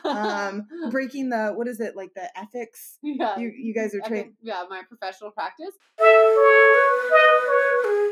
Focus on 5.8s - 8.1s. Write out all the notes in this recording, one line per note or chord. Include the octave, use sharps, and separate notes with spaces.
A4 E5
C#5
B4
D#5
C#5
G#4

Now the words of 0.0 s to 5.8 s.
um breaking the what is it like the ethics yeah. you you guys are trained yeah, my professional practice.